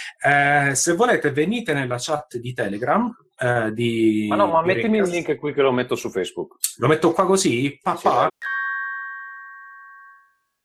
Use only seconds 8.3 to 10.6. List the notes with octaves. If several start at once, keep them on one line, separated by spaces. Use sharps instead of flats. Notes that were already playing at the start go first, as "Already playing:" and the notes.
C#6 G6 G#6 A#6